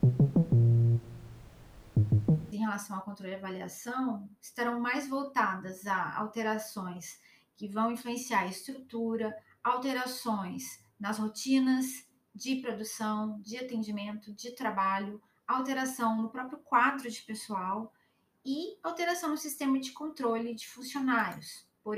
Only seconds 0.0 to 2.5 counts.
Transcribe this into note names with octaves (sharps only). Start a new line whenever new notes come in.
B2
C#3
E3
A#2
G#2
G#2
D#3